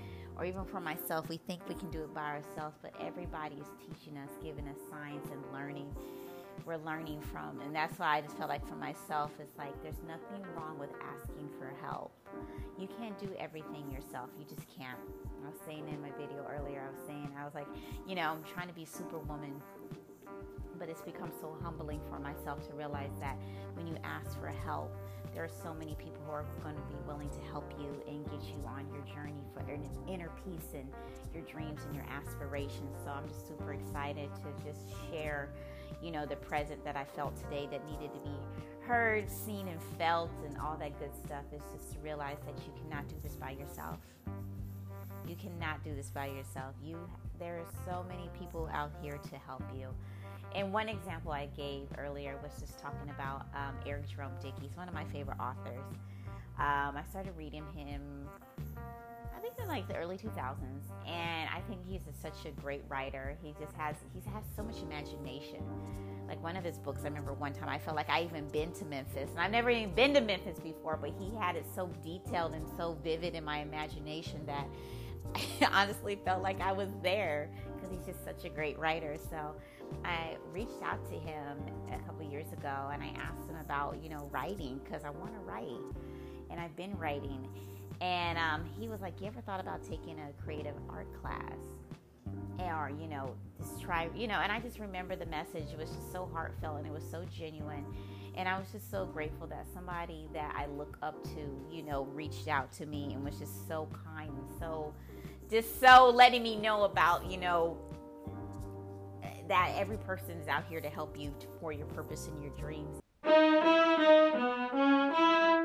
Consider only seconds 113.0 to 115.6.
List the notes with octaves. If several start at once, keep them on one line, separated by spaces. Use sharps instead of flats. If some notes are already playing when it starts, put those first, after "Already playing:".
D#4
E4
D#4
B3
C#4
E4